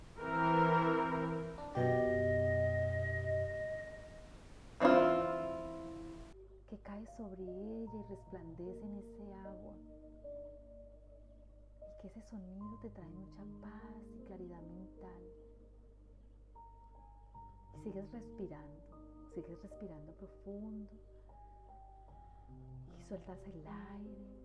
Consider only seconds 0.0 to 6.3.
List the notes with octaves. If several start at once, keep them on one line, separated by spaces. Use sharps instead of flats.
E3 C4 A#4
D4
F#2 B2 G4 D#5
E3 C4 D4 E4 F4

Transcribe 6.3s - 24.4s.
que cae sobre ella y resplandece en ese agua. Y que ese sonido te trae mucha paz y claridad mental. Sigues respirando, sigues respirando profundo y sueltas el aire